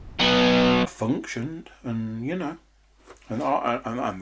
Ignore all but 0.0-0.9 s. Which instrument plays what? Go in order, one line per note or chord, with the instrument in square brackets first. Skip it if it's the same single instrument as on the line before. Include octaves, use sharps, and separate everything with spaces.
[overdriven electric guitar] F#3 B3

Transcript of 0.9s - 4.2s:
functioned and, you know, and, and, and